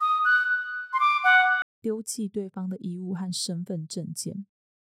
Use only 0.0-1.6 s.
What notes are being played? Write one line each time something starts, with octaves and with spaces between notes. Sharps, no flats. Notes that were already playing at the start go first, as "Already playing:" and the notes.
D#6
F#6
C6
D6
F#5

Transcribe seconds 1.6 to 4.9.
丢弃对方的衣物和身份证件。